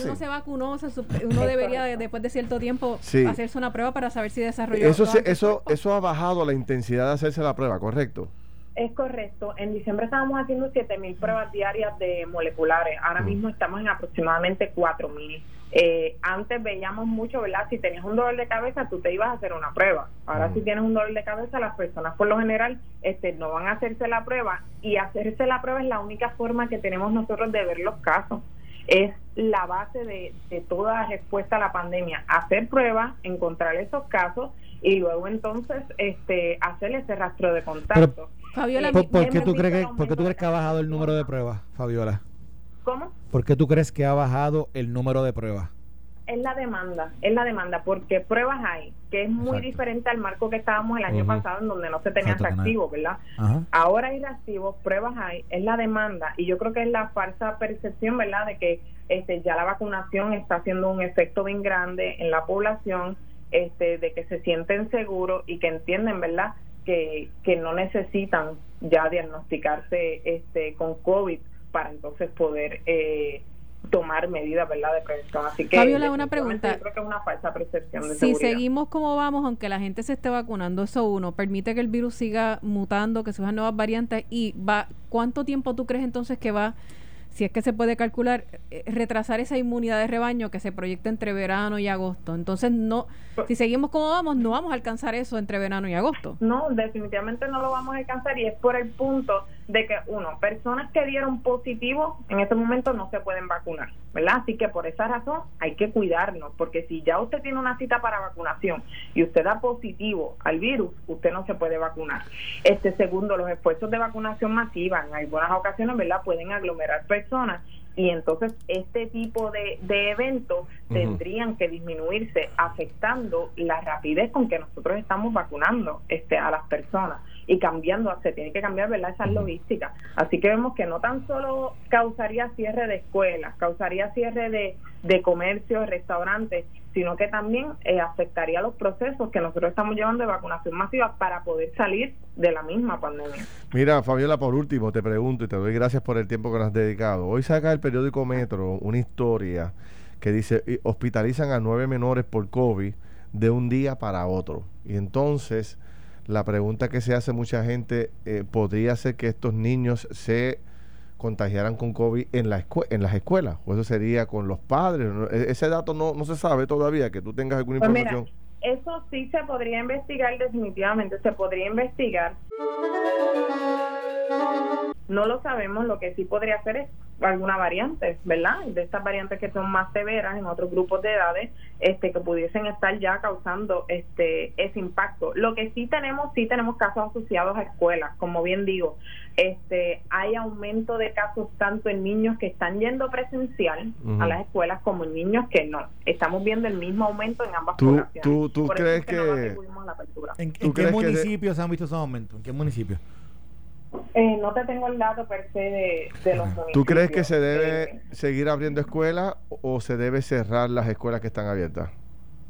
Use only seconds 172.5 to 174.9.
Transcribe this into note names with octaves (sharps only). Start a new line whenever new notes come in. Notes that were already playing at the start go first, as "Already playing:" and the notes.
Already playing: A4
D4
D4
E4
F#4
E4 C#5
D4 C#5
D4 B4
C#4
C#5
B4
C#5
B4
C#5
B4
C#4
D4 G#4
C#4
D4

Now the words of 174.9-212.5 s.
No lo sabemos, lo que sí podría hacer es alguna variante, ¿verdad? De estas variantes que son más severas en otros grupos de edades, este, que pudiesen estar ya causando este ese impacto. Lo que sí tenemos, sí tenemos casos asociados a escuelas, como bien digo, este, hay aumento de casos tanto en niños que están yendo presencial a las escuelas como en niños que no. Estamos viendo el mismo aumento en ambas ¿Tú, ¿Tú, tú crees que, ¿En, qué municipios han visto esos aumentos? ¿En qué municipios? Eh, no te tengo el dato per se de, los municipios. ¿Tú crees que se debe eh, seguir abriendo escuelas o se debe cerrar las escuelas que están abiertas?